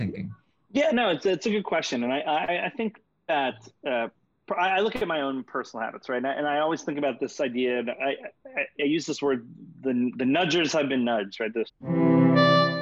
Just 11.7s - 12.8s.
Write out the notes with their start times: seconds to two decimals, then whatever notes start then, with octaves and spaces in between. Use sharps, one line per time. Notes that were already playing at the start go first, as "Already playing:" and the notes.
11.84 C3 E3
12.36 D5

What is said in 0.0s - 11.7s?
thinking? Yeah no it's, it's a good question. And i i, I think that uh, I look at my own personal habits, right? And I, and I always think about this idea. I, I, I, use this word, the, the nudgers have been nudged, right? This